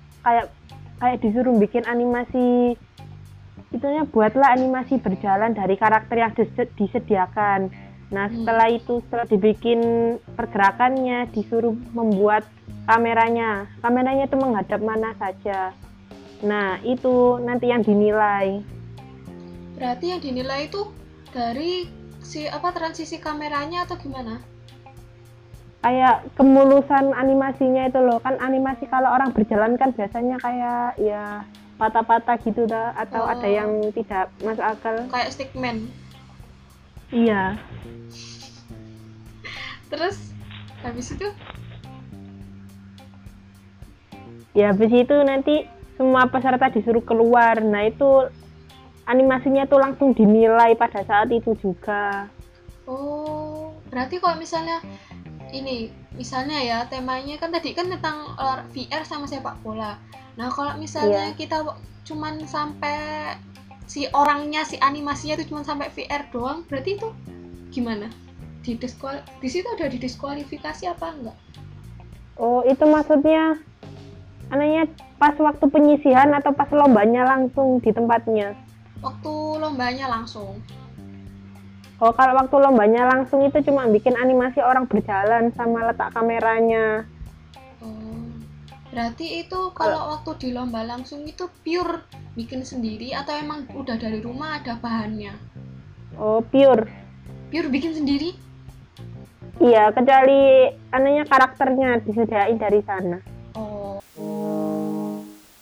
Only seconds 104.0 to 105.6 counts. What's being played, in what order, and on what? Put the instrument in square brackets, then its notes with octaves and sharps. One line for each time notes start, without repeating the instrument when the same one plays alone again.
[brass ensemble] D#3 G#3